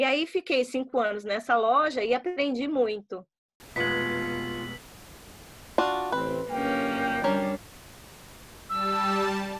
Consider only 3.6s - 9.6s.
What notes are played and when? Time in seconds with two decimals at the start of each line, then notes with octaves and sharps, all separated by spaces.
3.76 F1 B2 G#3 B3 F4 B6 F#7
5.78 D4 F4 F#4
6.12 A1 C4 B4
6.50 G1 F#2 A#3 C#4 G5
7.24 G3 C#4 D4 A#4
8.70 G3 A5 E6